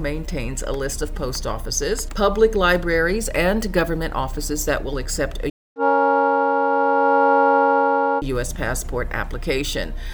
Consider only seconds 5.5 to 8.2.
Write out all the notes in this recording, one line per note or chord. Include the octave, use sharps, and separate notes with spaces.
C#4 A#4